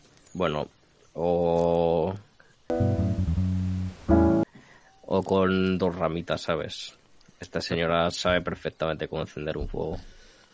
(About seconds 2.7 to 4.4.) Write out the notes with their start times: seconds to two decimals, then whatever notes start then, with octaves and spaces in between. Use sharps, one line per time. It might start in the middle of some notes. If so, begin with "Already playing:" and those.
Already playing: B3 E4 B4 D5
2.80 G2 B2
2.98 F#2 A2
3.18 F#2
3.27 E2
3.37 F#2
4.08 E2 A2 E3 G3 C#4 E4